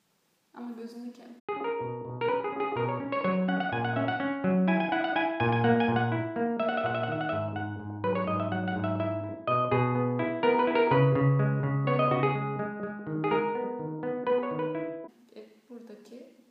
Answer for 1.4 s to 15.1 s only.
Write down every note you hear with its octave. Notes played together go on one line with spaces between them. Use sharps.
G#4
C#4
A#4
B2
B2
A#4
C#4 B4
G#4
C#4
G#4
B2 A#4
C#5
C#4
C#5
F#3 C#5
C#4 F#5
F#5
A#2 G#5
F#5
C#4 E5
F#5
C#4
F#3
E4 G#5
G#5
E4 F#5
F#5
E4 G#5
A#2 G#5
G#5
A#3 F#5
G#5
A#2
F#5
E4
A#3
A#3 E5
F#5
E5
A#2 F#5
E5
F#5
D#3 E5
F#5
G#2 E5
G#2 F#5
G#2
F#3 B4
C#5
G#2 D#5
E5
F#3 F#5
F#5
G#2
E5
E4 E5
E4
B2 D#5
B2 G#4
B3
E4
B3 A#4
B4
E4
A#4
C#3 B4
C#3
G#3
C#3
B3 C#5
D#5
C#3 F#4
G#4
G#3
G#3
G#3
D#3
G#4
G#3 A#4
B3
D#3
B3
B3 B4
C#5
D#3
B4
E4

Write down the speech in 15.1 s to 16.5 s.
e, buradaki